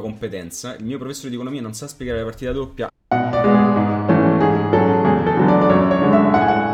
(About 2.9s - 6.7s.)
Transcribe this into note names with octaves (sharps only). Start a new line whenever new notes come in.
B2 F#5
D5
G#3 B3
G#4
G#2
E3 A3 C#4
G#2 G#4
F#3 C#4 A4
E2 G#4
A4
D3 F#3 B3
D5
D5
F#2 C#5
C#5
D3 G#3
E5
A2 F#5
G#5
F#5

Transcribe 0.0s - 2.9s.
competenza. Il mio professore di economia non sa spiegare la partita doppia.